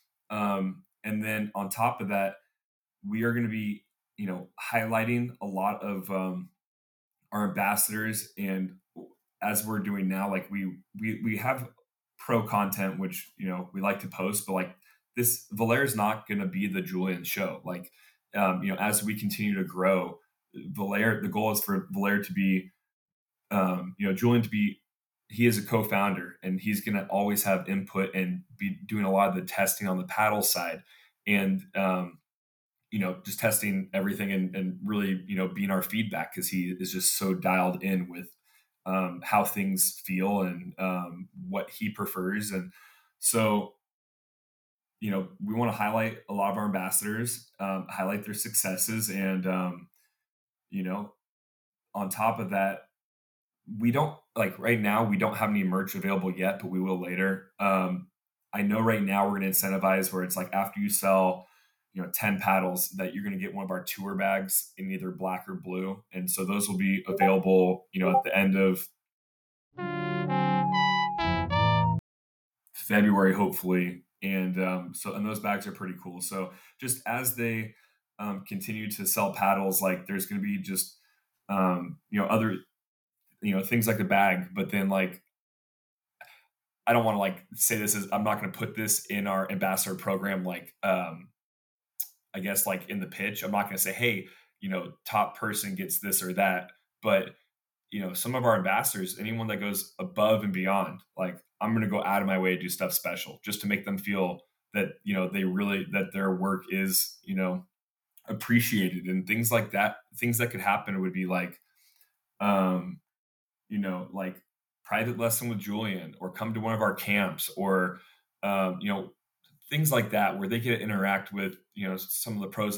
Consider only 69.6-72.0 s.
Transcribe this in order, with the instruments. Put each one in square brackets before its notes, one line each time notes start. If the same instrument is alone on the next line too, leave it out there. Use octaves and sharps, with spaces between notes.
[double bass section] D3 F#3 [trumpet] F4
[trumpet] C4 [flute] G#5
[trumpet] B5
[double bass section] F#1 E2 F3 [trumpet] E4
[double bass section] E2 A2 E3 [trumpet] D5 [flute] A#5